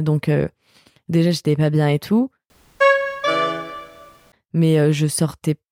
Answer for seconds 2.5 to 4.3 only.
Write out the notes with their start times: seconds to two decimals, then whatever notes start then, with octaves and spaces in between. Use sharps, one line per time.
2.80 C#5
3.24 C#3 E3 D5